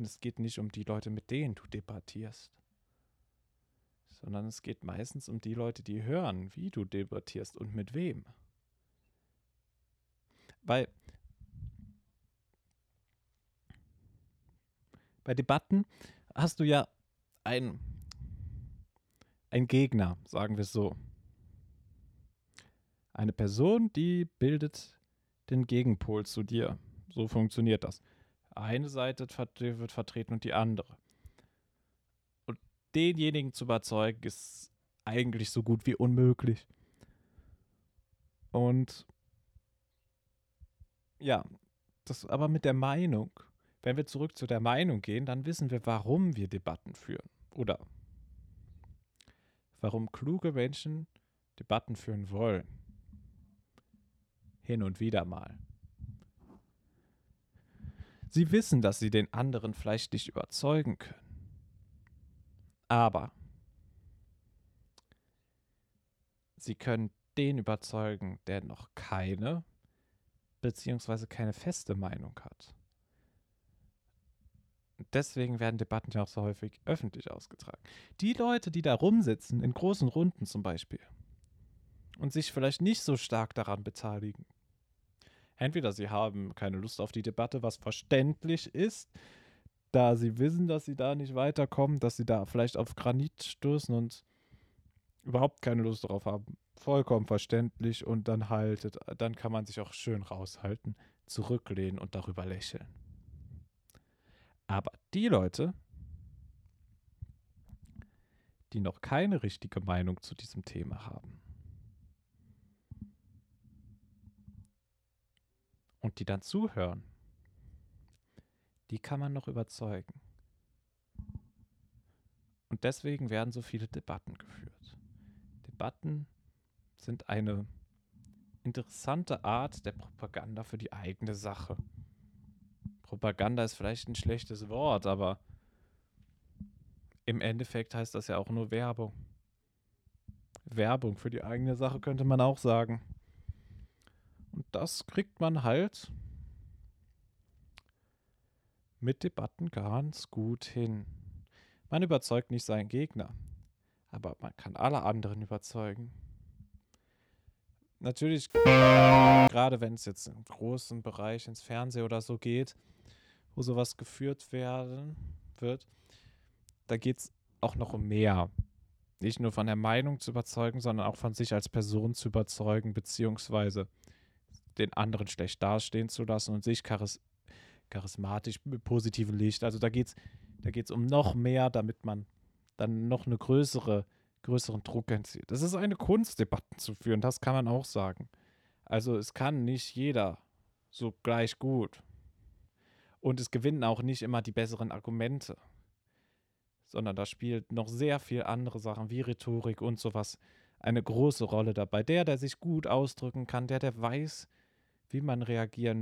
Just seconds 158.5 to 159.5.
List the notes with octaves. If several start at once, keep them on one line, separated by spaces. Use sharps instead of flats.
A#4
C3 C5
D#5
F5
A#5
F5